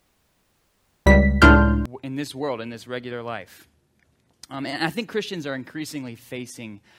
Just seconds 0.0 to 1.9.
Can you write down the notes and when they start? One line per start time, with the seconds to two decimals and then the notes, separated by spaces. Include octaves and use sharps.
1.06 C#2 G3 B6
1.42 C#2 A2 D4 C6 F6 G6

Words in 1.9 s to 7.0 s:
in this world, in this regular life. Um, and I think Christians are increasingly facing